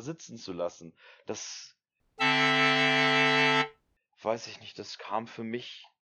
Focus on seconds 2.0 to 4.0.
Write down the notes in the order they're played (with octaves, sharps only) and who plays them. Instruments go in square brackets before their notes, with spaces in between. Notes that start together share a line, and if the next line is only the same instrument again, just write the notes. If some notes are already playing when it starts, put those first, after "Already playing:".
[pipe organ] D3 C4 A4 E5 A5 E6